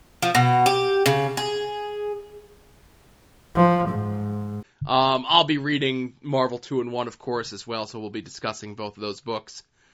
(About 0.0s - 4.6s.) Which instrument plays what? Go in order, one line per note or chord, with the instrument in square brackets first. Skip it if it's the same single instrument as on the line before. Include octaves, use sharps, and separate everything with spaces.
[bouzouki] F3
B2
G4
C#3
G#4
[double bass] F3
G#2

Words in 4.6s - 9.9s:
Um, I'll be reading Marvel 2 and 1, of course, as well, so we'll be discussing both of those books,